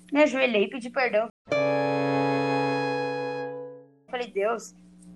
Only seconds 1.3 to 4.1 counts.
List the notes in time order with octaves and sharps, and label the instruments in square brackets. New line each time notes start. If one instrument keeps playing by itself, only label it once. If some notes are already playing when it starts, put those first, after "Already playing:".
[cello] C#3 [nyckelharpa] A4 G#5 [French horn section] B4 [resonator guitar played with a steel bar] D5